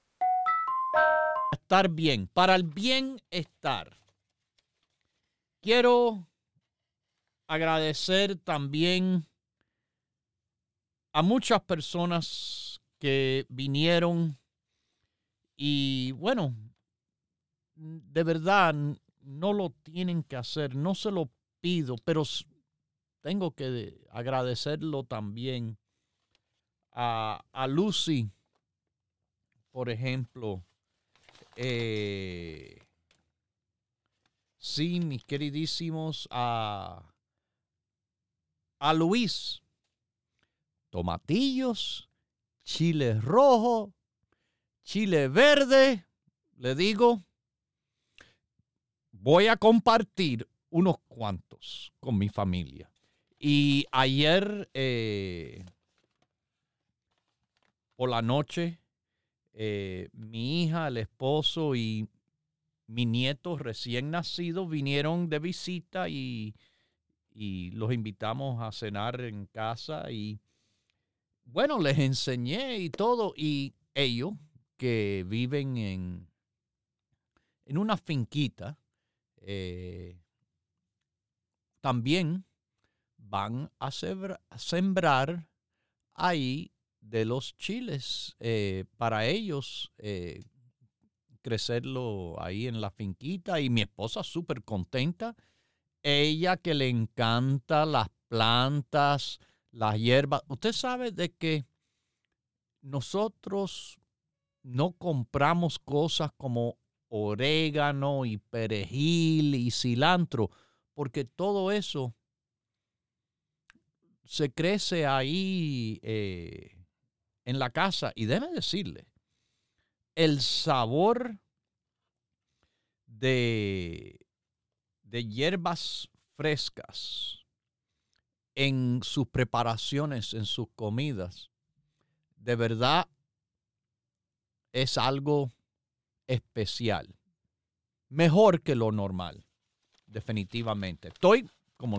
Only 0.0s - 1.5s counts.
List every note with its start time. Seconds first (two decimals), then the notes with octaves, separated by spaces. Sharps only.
0.21 F#5
0.46 E6 B6
0.68 C6
0.94 D#5 F5 A#5 E6 G6
1.36 C6